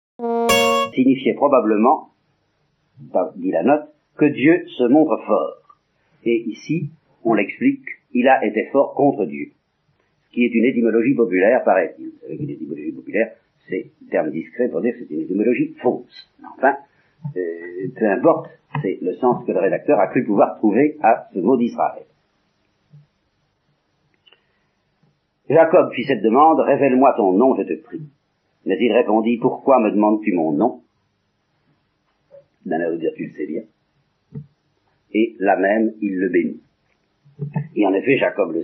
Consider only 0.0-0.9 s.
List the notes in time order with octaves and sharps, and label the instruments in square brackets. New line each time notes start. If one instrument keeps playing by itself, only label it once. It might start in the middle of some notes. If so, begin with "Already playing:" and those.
[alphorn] A#3
[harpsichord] C#5